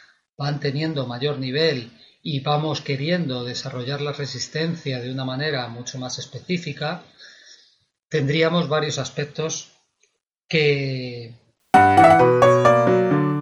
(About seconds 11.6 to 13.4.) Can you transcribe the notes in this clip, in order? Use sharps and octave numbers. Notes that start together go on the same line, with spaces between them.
G2 F#5
E3 F#5
E5
F#5
B2 B4
B2 C#5
A#3 D5
F#3
D3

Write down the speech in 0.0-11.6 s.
van teniendo mayor nivel y vamos queriendo desarrollar la resistencia de una manera mucho más específica, tendríamos varios aspectos que,